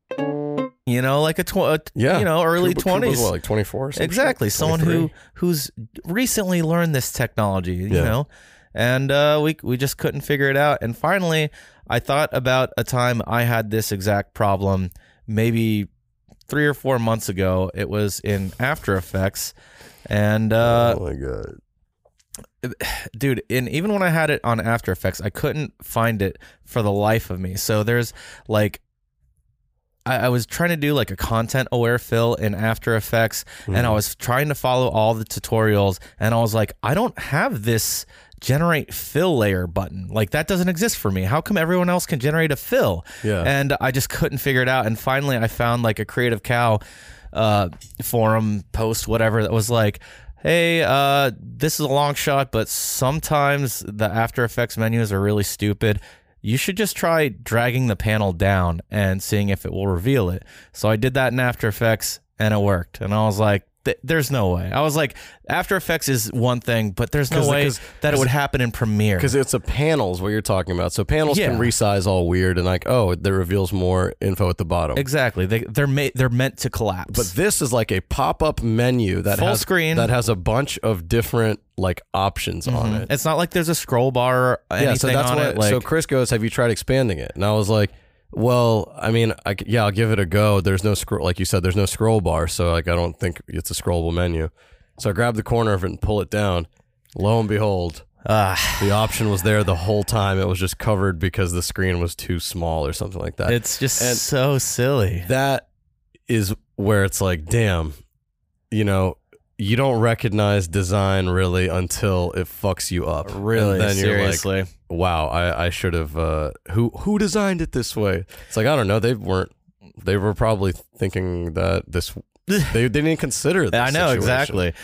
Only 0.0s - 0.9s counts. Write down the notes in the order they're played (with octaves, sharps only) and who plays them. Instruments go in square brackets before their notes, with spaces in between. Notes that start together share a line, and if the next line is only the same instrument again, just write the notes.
[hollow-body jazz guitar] C5
[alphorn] D3 [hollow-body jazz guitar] C#4 C#5
[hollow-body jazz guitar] C4 C5